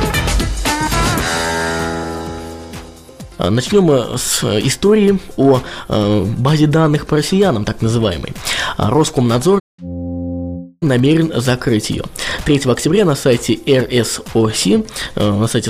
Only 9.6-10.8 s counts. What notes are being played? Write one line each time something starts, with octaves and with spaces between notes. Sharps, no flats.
F2 C4